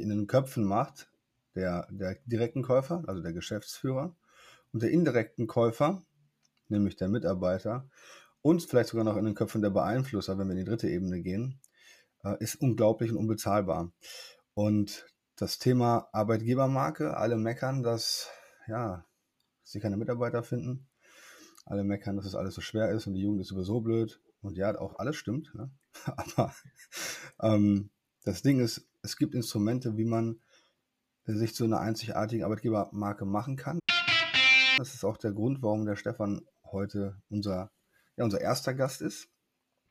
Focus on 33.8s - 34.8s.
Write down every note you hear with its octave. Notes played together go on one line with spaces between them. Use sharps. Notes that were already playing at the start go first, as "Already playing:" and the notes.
F4
F4
E4
C4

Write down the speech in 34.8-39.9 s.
Das ist auch der Grund, warum der Stefan heute unser ja, unser erster Gast ist.